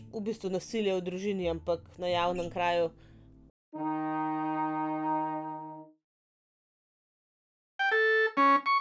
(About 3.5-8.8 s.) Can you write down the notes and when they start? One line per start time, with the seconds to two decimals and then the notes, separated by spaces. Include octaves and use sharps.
3.74 D#3 D#4
7.79 G5
7.91 A4
8.37 C#4
8.66 C#6